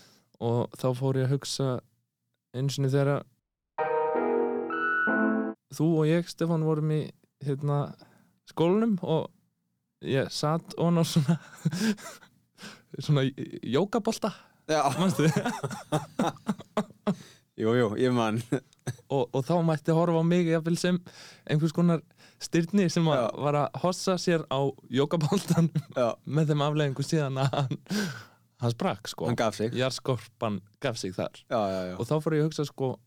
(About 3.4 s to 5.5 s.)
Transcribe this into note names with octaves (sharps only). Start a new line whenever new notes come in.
A#4 B4 D#5 G5 A#5
B3 E4 F#4 G#4 A#4
E6 F#6
A3 C4 E4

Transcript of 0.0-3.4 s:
og þá fór ég að hugsa eins og þegar